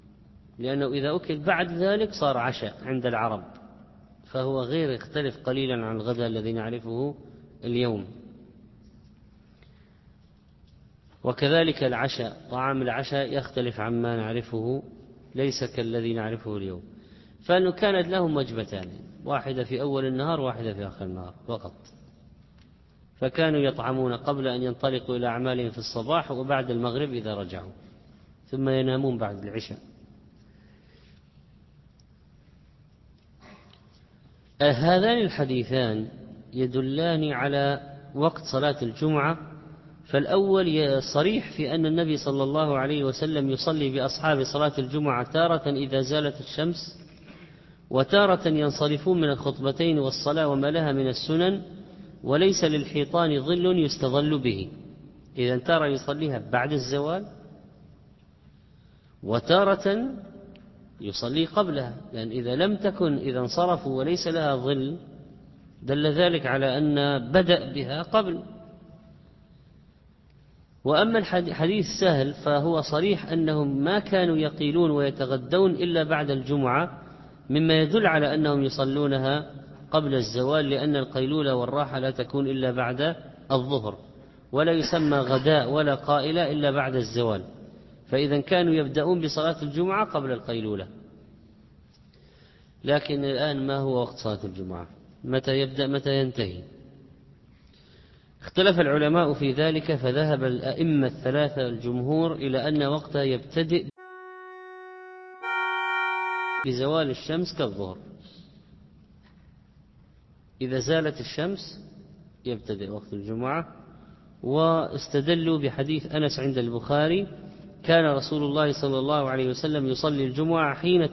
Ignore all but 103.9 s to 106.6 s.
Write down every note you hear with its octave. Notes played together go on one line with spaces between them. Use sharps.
F#4
F#4 A#4 G5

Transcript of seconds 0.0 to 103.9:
لأنه إذا أكل بعد ذلك صار عشاء عند العرب. فهو غير يختلف قليلا عن الغداء الذي نعرفه اليوم. وكذلك العشاء طعام العشاء يختلف عما نعرفه ليس كالذي نعرفه اليوم. فأنه كانت لهم وجبتان واحدة في أول النهار واحدة في آخر النهار فقط. فكانوا يطعمون قبل أن ينطلقوا إلى أعمالهم في الصباح وبعد المغرب إذا رجعوا. ثم ينامون بعد العشاء. هذان الحديثان يدلان على وقت صلاة الجمعة. فالأول صريح في أن النبي صلى الله عليه وسلم يصلي بأصحاب صلاة الجمعة تارة إذا زالت الشمس وتارة ينصرفون من الخطبتين والصلاة وما لها من السنن وليس للحيطان ظل يستظل به. إذا ترى يصليها بعد الزوال وتارة يصلي قبلها لأن إذا لم تكن إذا انصرفوا وليس لها ظل دل ذلك على أن بدأ بها قبل. وأما الحديث سهل فهو صريح أنهم ما كانوا يقيلون ويتغدون إلا بعد الجمعة مما يدل على أنهم يصلونها قبل الزوال لأن القيلولة والراحة لا تكون إلا بعد الظهر ولا يسمى غداء ولا قائلة إلا بعد الزوال. فإذا كانوا يبدأون بصلاة الجمعة قبل القيلولة. لكن الآن ما هو وقت صلاة الجمعة؟ متى يبدأ متى ينتهي؟ اختلف العلماء في ذلك فذهب الأئمة الثلاثة الجمهور إلى أن وقتها يبتدئ